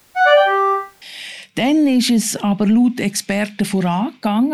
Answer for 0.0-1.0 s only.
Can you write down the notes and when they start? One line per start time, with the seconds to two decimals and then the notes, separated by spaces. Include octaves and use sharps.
0.16 F#5
0.26 D5
0.36 G5
0.46 G4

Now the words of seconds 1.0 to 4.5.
Dann ist es aber laut Experten vorangegangen.